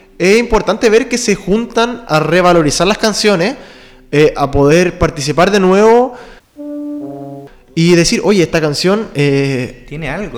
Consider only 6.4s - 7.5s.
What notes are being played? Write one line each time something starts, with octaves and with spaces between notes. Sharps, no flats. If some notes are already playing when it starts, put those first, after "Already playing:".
D4
C#3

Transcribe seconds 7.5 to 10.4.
y decir, oye, esta canción eh, tiene algo.